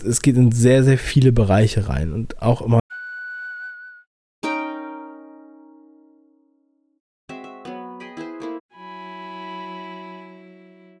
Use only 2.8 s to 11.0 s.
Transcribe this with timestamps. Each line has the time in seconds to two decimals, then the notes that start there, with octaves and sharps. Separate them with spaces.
2.90 F#6
4.43 C#4 D#4 A#4 G5
7.29 G#3 C4 F#4 E5
7.44 E5
7.65 F#3 B3
8.00 G#4 D#5 G5 B5
8.17 E4 G#4 B4 C5
8.40 A3 A#3 E4
8.75 F#3 E4 G#5 B5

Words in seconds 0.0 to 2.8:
es geht in sehr, sehr viele Bereiche rein. Und auch immer